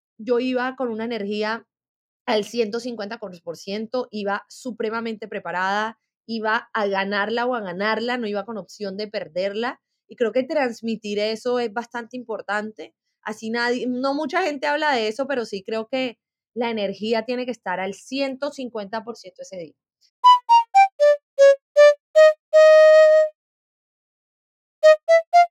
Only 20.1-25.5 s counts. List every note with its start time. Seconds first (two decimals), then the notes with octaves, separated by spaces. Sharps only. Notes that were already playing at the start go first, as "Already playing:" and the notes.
20.24 B5
20.49 A#5
20.75 G5
21.00 D5
21.39 C#5
21.77 D5
22.16 D#5
22.53 D#5
24.83 D#5
25.08 E5
25.34 F5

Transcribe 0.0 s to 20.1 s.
yo iba con una energía al 150%, iba supremamente preparada, iba a ganarla o a ganarla, no iba con opción de perderla. Y creo que transmitir eso es bastante importante. Así nadie, no mucha gente habla de eso, pero sí creo que la energía tiene que estar al 150% ese día